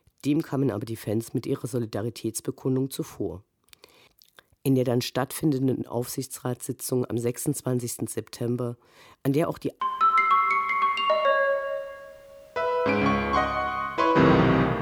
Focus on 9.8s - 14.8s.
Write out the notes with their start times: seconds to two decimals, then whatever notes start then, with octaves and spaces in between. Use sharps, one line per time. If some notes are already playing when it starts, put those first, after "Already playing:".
9.81 C6
10.01 E6
10.18 C7
10.31 C#6
10.51 C#7
10.69 C7
10.82 C#6
10.97 F7
11.10 D#5
11.25 C#5
12.56 B4 E5
12.86 G#2 C#4 D7
13.01 C#2 C#6
13.33 D#5 F#5 C6 C#6
13.98 E4 B4 C#5 C6 C#6
14.15 B1 F2 A2 C3 D#3 E3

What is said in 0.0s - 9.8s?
dem kamen aber die Fans mit ihrer Solidaritätsbekundung zuvor. In der dann stattfindenden Aufsichtsratssitzung am 26. September, an der auch die